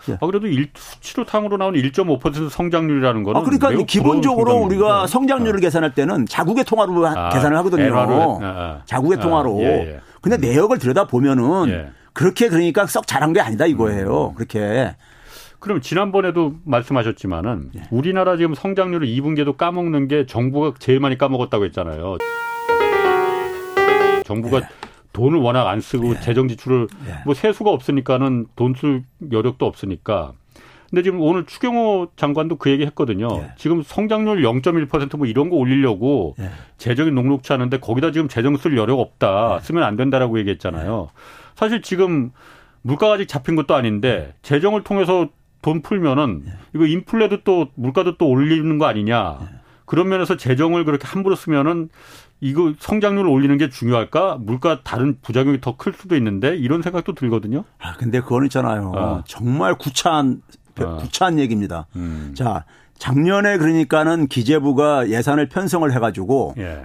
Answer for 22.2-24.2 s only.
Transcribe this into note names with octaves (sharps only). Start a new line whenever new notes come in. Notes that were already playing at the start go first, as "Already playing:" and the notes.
Already playing: A#4
A#4
G#4
G4
F#4
G4
G#4
G4